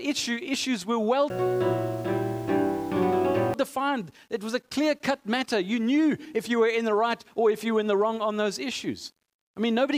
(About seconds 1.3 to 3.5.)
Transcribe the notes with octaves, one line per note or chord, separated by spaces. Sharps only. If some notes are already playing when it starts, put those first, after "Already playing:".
Already playing: B2 F#3
F#4
A#2 F#3 E4
A#2 G3 E4
G2 E3 G3
G2 F#3 D4
B3
E4
C#4
A#2 G3 B3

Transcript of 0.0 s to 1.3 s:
issue, issues were well